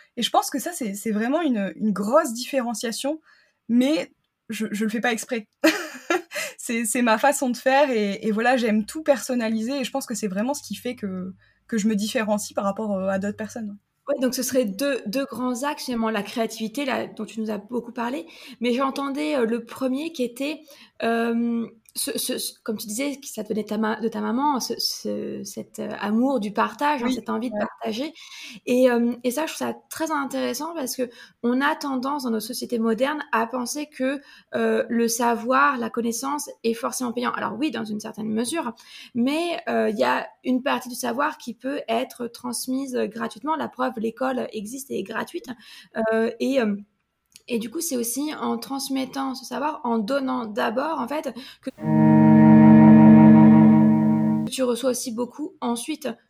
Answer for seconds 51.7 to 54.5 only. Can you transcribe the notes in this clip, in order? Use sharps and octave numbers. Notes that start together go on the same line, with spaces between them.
A2 D#3